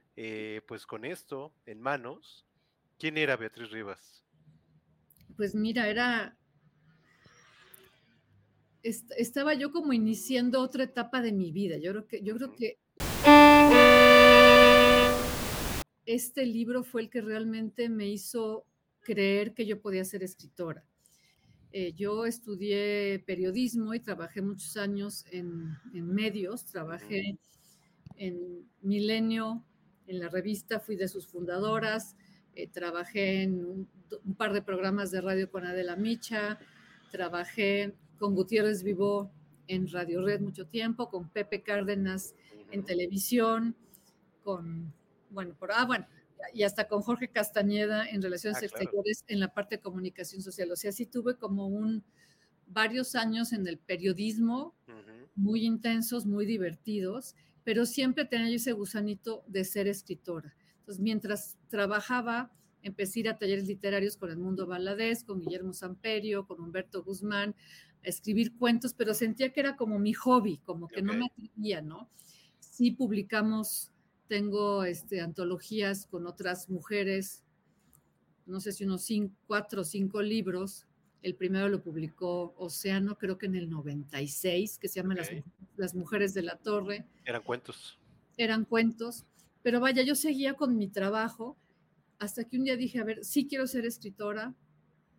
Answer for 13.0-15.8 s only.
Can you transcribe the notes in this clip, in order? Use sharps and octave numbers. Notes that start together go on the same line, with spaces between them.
D4
B3 D5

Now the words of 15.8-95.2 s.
este libro fue el que realmente me hizo creer que yo podía ser escritora. Eh, yo estudié periodismo y trabajé muchos años en, medios, trabajé en Milenio, en la revista, fui de sus fundadoras, eh, trabajé en un, par de programas de radio con Adela Micha, trabajé con Gutiérrez Vivó en Radio Red mucho tiempo, con Pepe Cárdenas en televisión, con, bueno, por, ah, bueno, y hasta con Jorge Castañeda en Relaciones ah, Exteriores en la parte de comunicación social. O sea, sí tuve como un varios años en el periodismo, muy intensos, muy divertidos, pero siempre tenía ese gusanito de ser escritora. Entonces, mientras trabajaba, empecé a ir a talleres literarios con el Mundo Valadez, con Guillermo Samperio, con Humberto Guzmán, a escribir cuentos, pero sentía que era como mi hobby, como que no me atrevía, ¿no? Sí publicamos tengo este, antologías con otras mujeres, no sé si unos cinco, cuatro o cinco libros. El primero lo publicó Océano, creo que en el 96, que se llama las, las, Mujeres de la Torre. Eran cuentos. Eran cuentos. Pero vaya, yo seguía con mi trabajo hasta que un día dije, a ver, sí quiero ser escritora